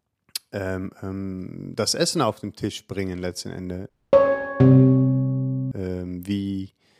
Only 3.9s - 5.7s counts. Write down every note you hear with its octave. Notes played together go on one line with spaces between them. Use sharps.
C#5
C3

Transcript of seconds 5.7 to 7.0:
Ähm, wie,